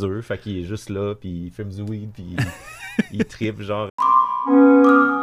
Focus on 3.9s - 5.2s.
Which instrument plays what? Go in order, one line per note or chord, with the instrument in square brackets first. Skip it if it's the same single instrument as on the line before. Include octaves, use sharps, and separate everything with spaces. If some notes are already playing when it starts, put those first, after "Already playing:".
[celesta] B5 C6 D6
[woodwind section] B3 C#4
[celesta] D6 D#6 F6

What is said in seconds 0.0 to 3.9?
eux. Fait qu'il est juste là, puis il fume du weed, puis il, il tripe, genre.